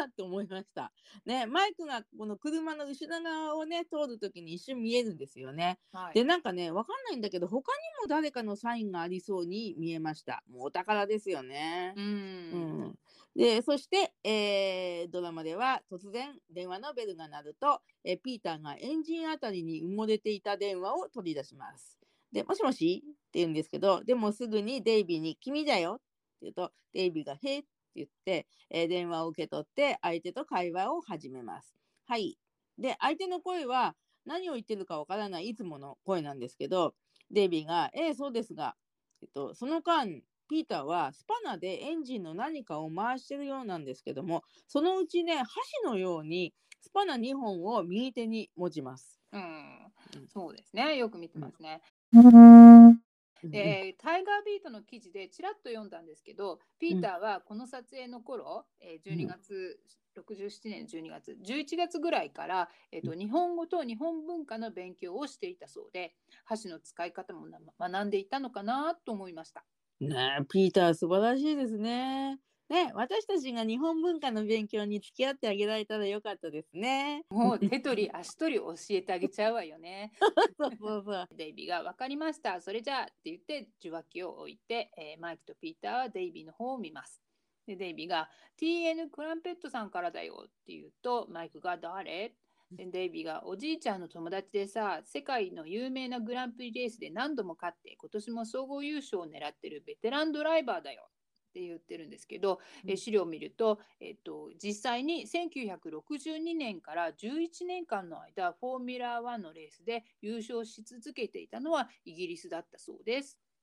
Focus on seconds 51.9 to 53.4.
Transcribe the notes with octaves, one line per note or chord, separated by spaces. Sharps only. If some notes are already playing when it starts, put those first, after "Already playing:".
A#3
B3
A#3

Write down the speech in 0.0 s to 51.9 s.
と思いました。ね、マイクがこの車の後ろ側をね、通るときに一瞬見えるんですよね。はいで、なんかね、わかんないんだけど、他にも誰かのサインがありそうに見えました。もうお宝ですよねう。。うんん。で、そして、えードラマでは突然電話のベルが鳴ると、えーピーターがエンジンあたりに埋もれていた電話を取り出します。で、もしもし？って言うんですけど、でもすぐにデイビーに君だよって言うと、デイビーがへーって言って、えー電話を受け取って相手と会話を始めます。はい。で、相手の声は何を言ってるかわからないいつもの声なんですけど、デイビーが、ええそうですが、えっと、その間、ピーターはスパナでエンジンの何かを回してるようなんですけども、そのうちね、箸 のようにスパナ2本を右手に持ちます。うんそうですね。よく見てますね。